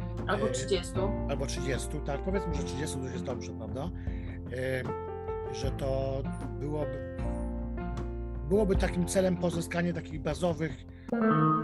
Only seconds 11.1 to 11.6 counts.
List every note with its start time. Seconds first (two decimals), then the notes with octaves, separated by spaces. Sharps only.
11.12 A#3
11.21 A3
11.31 D#3